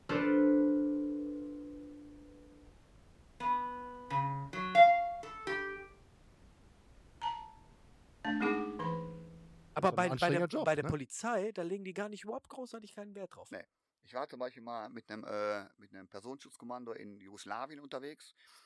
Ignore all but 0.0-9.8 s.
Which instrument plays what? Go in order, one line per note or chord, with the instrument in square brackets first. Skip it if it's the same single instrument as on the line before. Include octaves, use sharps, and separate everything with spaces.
[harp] D4 F4 A4 B4 C5
[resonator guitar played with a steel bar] B3
C#3
F#3
F5
A4
G4
[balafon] A5 A#5
A3 D4 A5
G#3 C4 D#4 G#4 F#5 D6
E3 B4 B5